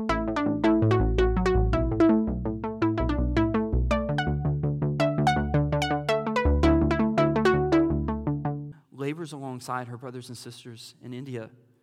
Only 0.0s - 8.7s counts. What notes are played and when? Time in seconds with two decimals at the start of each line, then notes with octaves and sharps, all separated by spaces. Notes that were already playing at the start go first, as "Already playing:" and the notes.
Already playing: A3
0.09 A1 E4
0.28 A2
0.36 D4
0.46 A1
0.64 A3 E4
0.82 A2
0.91 F#4
1.00 A1
1.18 A1 F#4
1.37 F#3
1.46 F#4
1.55 A1
1.73 B1 E4
1.91 A2
2.00 E4
2.09 A3
2.27 B1
2.45 A2
2.64 A3
2.82 A2 E4
2.98 B1 E4
3.09 D4
3.18 B1
3.37 A2 E4
3.54 A3
3.73 B1
3.91 A3 D5
4.09 D3
4.18 F#5
4.27 D2
4.45 D2
4.63 D2
4.82 D2
5.00 D3 E5
5.18 D2
5.27 F#5
5.36 D2
5.54 D3
5.72 D3
5.82 F#5
5.91 D3
6.09 A3 E5
6.27 A3
6.36 B4
6.45 D2
6.63 D2 E4
6.81 D2
6.91 E4
6.99 A3
7.18 D2 E4
7.36 A3
7.45 F#4
7.54 D2
7.72 D3 E4
7.90 D2
8.08 A3
8.27 D3
8.45 D3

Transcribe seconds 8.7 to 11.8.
labors alongside her brothers and sisters in India,